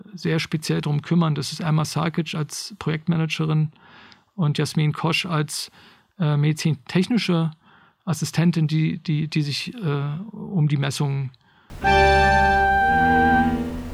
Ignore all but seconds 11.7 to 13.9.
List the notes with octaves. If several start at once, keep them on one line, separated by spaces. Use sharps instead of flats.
C#2 G3 G5 A5
E2 A#3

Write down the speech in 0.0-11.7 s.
sehr speziell darum kümmern. Das ist Emma Sarkic als Projektmanagerin und Jasmin Kosch als äh, medizintechnische Assistentin, die, die, die sich äh, um die Messungen